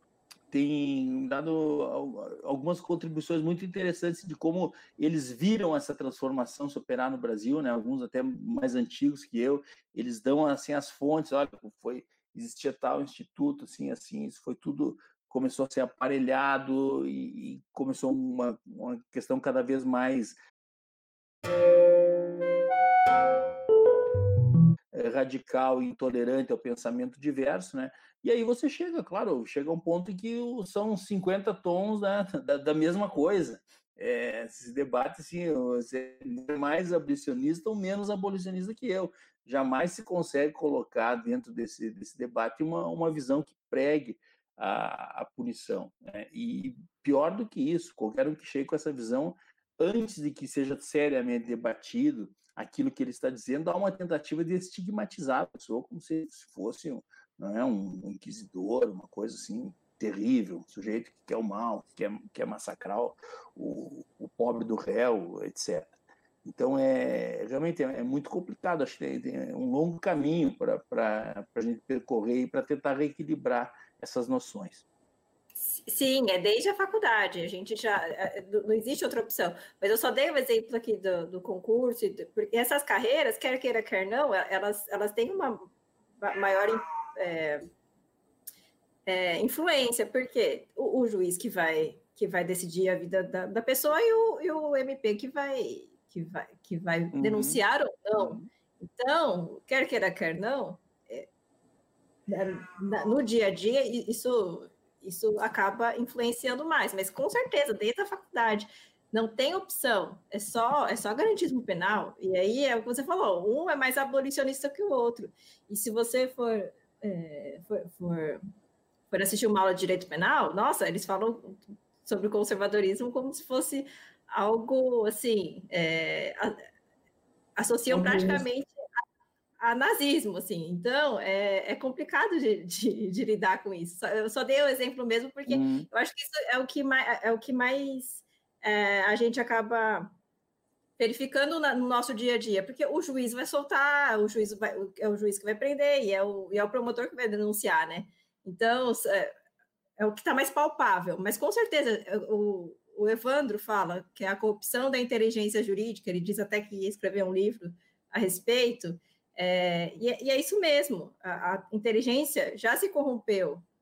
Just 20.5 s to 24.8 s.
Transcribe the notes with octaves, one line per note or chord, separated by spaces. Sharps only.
E3 F3 D4
C5
F#5
E2 A#3 C4
A4
B4
G2
B2
E3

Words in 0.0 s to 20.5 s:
tem dado algumas contribuições muito interessantes de como eles viram essa transformação se operar no Brasil, né? Alguns até mais antigos que eu, eles dão assim as fontes, olha, foi existia tal instituto, assim, assim, isso foi tudo começou a ser aparelhado e, e começou uma, uma questão cada vez mais